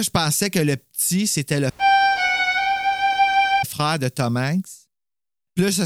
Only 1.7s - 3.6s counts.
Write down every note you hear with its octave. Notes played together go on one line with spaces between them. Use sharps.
G5
F#5
G5